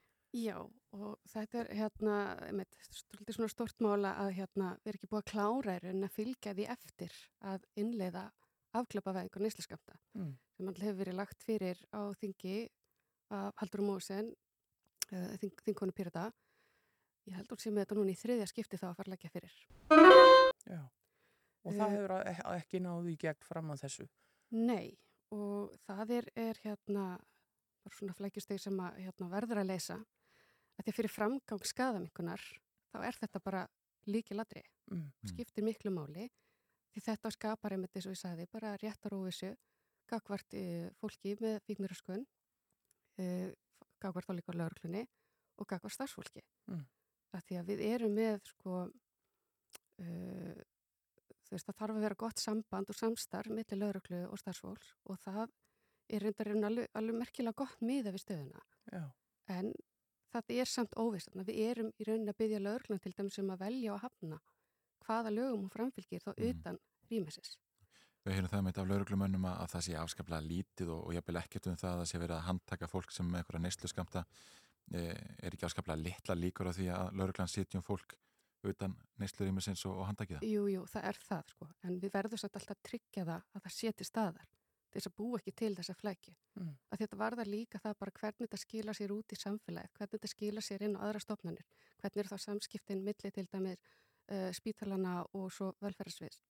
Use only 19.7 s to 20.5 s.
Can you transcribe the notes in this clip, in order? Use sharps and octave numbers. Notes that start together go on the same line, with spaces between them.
D#4
E4
F#4
C5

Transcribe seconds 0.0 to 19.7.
Já, og þetta er hérna, einmitt, stoltið svona stort mála að hérna, við erum ekki búið að klára en að fylgja því eftir að innleiða afklöpa veðingur neyslaskamta Mm. sem alltaf hefur verið lagt fyrir á þingi af Haldur Mósen, uh, þing, þingkonu Pyrata. Ég heldur sem þetta núna í þriðja skipti þá að fara að leggja fyrir.